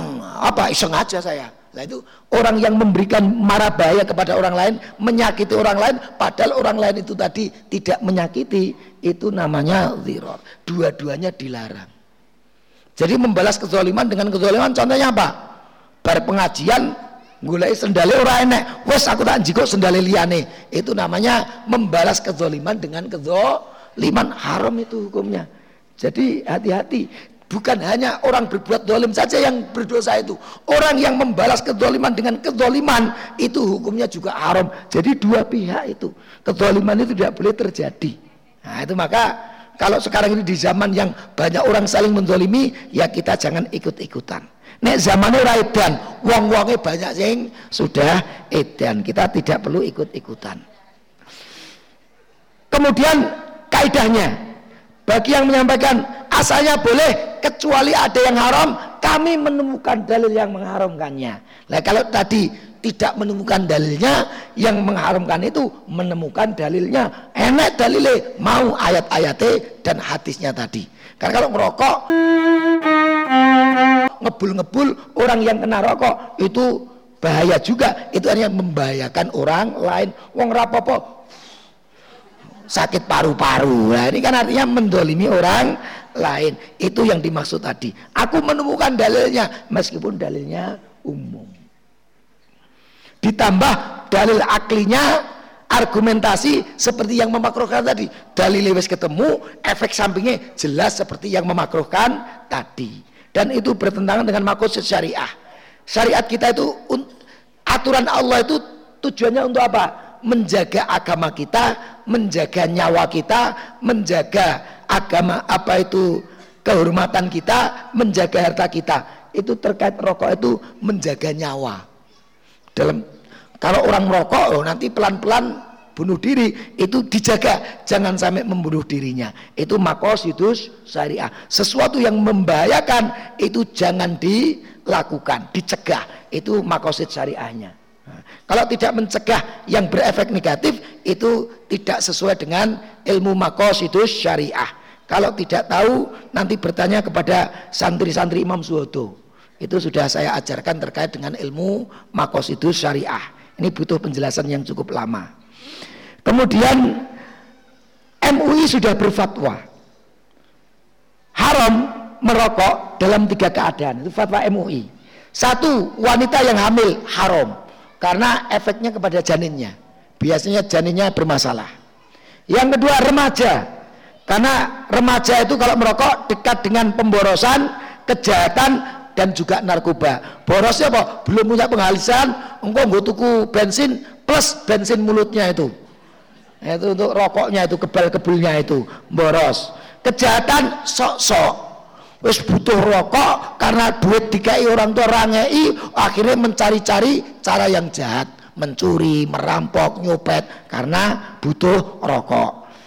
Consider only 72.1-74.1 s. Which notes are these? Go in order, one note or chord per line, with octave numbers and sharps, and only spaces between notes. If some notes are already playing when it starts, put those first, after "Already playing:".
Already playing: E4
D#4
C4
C4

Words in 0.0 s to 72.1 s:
apa iseng aja saya Nah itu orang yang memberikan marah bahaya kepada orang lain, menyakiti orang lain, padahal orang lain itu tadi tidak menyakiti, itu namanya ziror. Dua-duanya dilarang. Jadi membalas kezaliman dengan kezaliman contohnya apa? Bar pengajian gulai sendale orang enek, wes aku tak jiko sendale liane. Itu namanya membalas kezaliman dengan kezaliman haram itu hukumnya. Jadi hati-hati bukan hanya orang berbuat dolim saja yang berdosa itu. Orang yang membalas kedoliman dengan kedoliman itu hukumnya juga haram. Jadi dua pihak itu kedoliman itu tidak boleh terjadi. Nah itu maka kalau sekarang ini di zaman yang banyak orang saling mendolimi ya kita jangan ikut-ikutan. Nek zamannya raidan wong-wongnya banyak sing sudah edan. Kita tidak perlu ikut-ikutan. Kemudian kaidahnya. Bagi yang menyampaikan asalnya boleh kecuali ada yang haram kami menemukan dalil yang mengharamkannya. Nah kalau tadi tidak menemukan dalilnya yang mengharamkan itu menemukan dalilnya. Enak dalilnya mau ayat-ayatnya dan hadisnya tadi. Karena kalau merokok